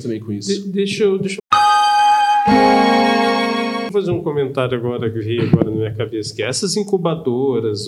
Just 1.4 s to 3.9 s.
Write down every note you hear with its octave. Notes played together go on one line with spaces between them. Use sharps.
G#5 D#6 G6
G#3 A#3 C4 C#6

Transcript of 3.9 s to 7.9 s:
eu fazer um comentário agora que veio agora na minha cabeça, que é essas incubadoras